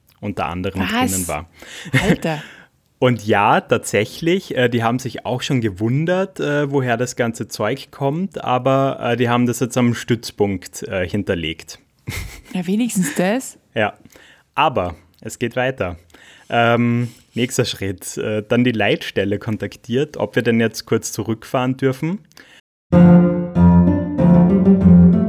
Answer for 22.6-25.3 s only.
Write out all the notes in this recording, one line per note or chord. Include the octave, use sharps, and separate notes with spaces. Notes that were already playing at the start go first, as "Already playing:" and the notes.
D2 D3 F3
F2 F3 F4
D4
D2 D3 F3 C4
A3
G3
G3
F2 F3 G3
G3
A3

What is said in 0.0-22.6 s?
unter anderem was? drinnen war. Alter. Und ja, tatsächlich, äh, die haben sich auch schon gewundert, äh, woher das ganze Zeug kommt, aber äh, die haben das jetzt am Stützpunkt äh, hinterlegt. Ja, wenigstens das. ja, aber es geht weiter. Ähm, nächster Schritt, äh, dann die Leitstelle kontaktiert, ob wir denn jetzt kurz zurückfahren dürfen.